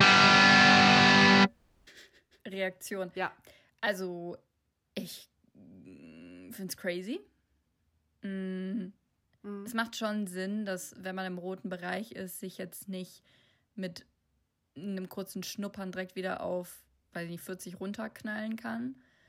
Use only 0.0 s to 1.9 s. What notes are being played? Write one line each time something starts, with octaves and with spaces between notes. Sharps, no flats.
G3 B3